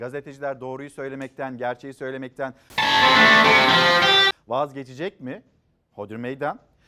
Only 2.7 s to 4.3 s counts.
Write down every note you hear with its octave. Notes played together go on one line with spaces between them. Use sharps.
C#4 A5
C3 C4
A3 D4
C3
F3
G4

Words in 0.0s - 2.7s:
Gazeteciler doğruyu söylemekten, gerçeği söylemekten